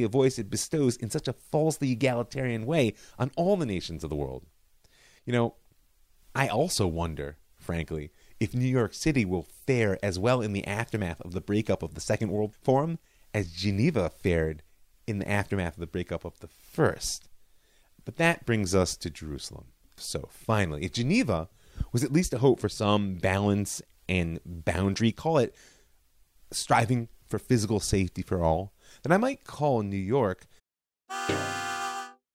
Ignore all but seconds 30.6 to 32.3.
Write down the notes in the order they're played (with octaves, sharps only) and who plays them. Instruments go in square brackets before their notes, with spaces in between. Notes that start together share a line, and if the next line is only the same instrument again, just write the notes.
[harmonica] B3 F4 G4
[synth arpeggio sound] G2 C3 D#3